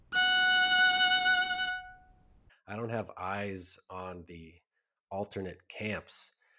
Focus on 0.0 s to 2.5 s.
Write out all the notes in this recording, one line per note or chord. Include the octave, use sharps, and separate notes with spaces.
F#5 F#6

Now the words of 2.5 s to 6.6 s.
I don't have eyes on the alternate camps.